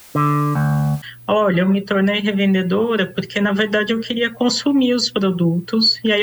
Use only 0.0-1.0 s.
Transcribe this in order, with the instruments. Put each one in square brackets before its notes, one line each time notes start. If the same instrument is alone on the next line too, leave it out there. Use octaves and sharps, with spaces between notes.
[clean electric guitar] D3
D2